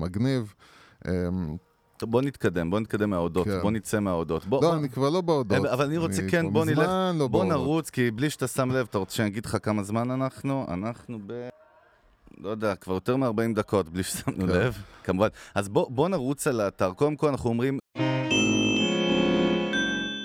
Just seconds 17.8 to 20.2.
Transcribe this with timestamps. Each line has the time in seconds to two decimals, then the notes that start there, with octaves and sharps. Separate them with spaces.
17.96 C3 D#4
18.31 G#1 A2 E7 G7
18.77 F3 G#3 B3 C#4 G7
19.09 D1
19.73 F#1 G6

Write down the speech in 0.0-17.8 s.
מגניב. אה, טוב, בוא נתקדם, בוא נתקדם מההודות, כן. בוא נצא מההודות. בוא, לא, בוא- אני כבר לא בהודעות. אבל אני רוצה, כן, כבר בוא נלך- לא בוא בהודעות. נרוץ, כי בלי שאתה שם לב, אתה רוצה שאני אגיד לך כמה זמן אנחנו? אנחנו ב... לא יודע, כבר יותר מ-40 דקות בלי ששמנו כן. לב, כמובן. אז בוא, בוא נרוץ על האתר. קודם כל אנחנו אומרים,